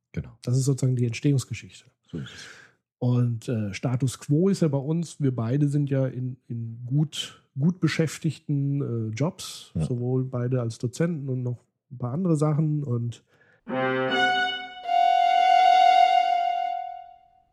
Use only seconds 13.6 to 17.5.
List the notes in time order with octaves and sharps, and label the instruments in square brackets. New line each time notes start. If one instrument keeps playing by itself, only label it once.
[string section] C3
F#5
[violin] F5 F#5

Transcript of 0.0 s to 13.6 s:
Genau. Das ist sozusagen die Entstehungsgeschichte. So ist es. Und äh, Status quo ist ja bei uns, wir beide sind ja in, in gut, gut beschäftigten äh, Jobs, Ja. sowohl beide als Dozenten und noch ein paar andere Sachen. Und